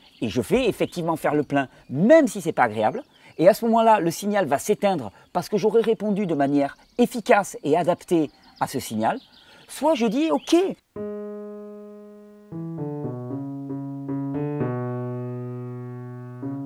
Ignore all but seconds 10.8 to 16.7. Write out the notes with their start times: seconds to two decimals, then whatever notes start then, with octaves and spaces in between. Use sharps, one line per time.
10.96 G#3
12.52 E3
12.78 D3
13.04 B2
13.30 C#3
13.69 C#3
14.08 C#3
14.34 D3
14.60 B2
16.42 C#3